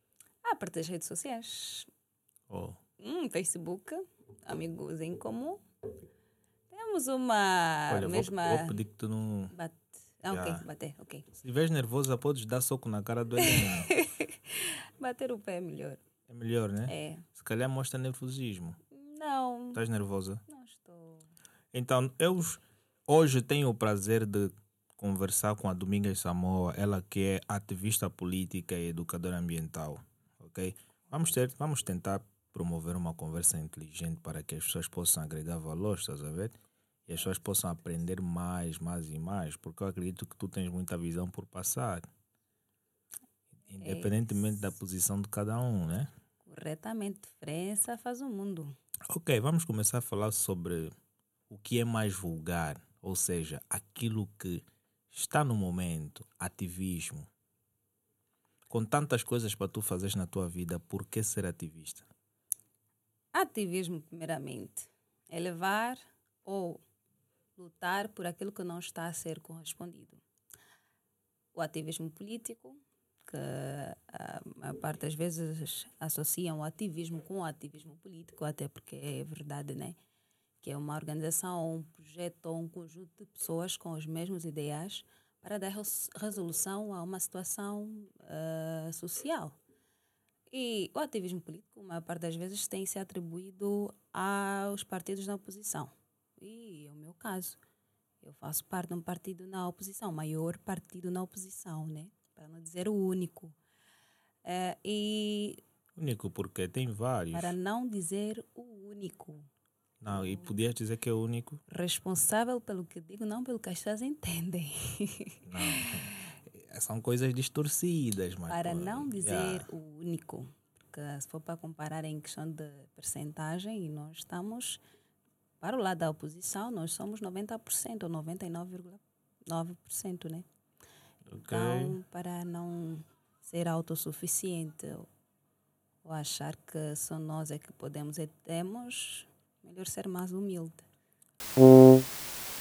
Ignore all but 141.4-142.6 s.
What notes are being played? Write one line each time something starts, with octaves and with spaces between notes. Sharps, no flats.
C3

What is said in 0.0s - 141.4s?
A partir das redes sociais. Oh. Hum, Facebook, amigos em comum. Temos uma Olha, vou, mesma. vou pedir que tu não. Bate. Ah, Yeah. ok, bater, ok. Se estiveres nervosa, podes dar soco na cara do Elenio. Bater o pé é melhor. É melhor, né? É. Se calhar mostra nervosismo. Não, Estás nervosa? não estou. Então, eu hoje tenho o prazer de conversar com a Domingas Samoa, ela que é ativista política e educadora ambiental, ok? Vamos, ter, vamos tentar promover uma conversa inteligente para que as pessoas possam agregar valor, estás a ver? E as pessoas possam aprender mais, mais e mais, porque eu acredito que tu tens muita visão por passar. Independentemente da posição de cada um, né? Corretamente, diferença faz o mundo. Ok, vamos começar a falar sobre o que é mais vulgar, ou seja, aquilo que está no momento, ativismo. Com tantas coisas para tu fazeres na tua vida, por que ser ativista? Ativismo, primeiramente, é levar ou lutar por aquilo que não está a ser correspondido. O ativismo político, que a maior parte das vezes associam o ativismo com o ativismo político, até porque é verdade, né? Que é uma organização, um projeto ou um conjunto de pessoas com os mesmos ideais para dar res- resolução a uma situação ah, social. E o ativismo político, a maior parte das vezes, tem se atribuído aos partidos na oposição. E é o meu caso. Eu faço parte de um partido na oposição, maior partido na oposição, né? Para não dizer o único. Eh, e Único porque tem vários. para não dizer o único. Não, e podias dizer que é único? Responsável pelo que digo, não pelo que as pessoas entendem. Não. São coisas distorcidas, mas. para não dizer yeah. o único. Porque se for para comparar em questão de percentagem, e nós estamos, para o lado da oposição, nós somos 90% ou 99,9%, né? Ok. Então, para não ser autossuficiente ou achar que só nós é que podemos e temos, melhor ser mais humilde.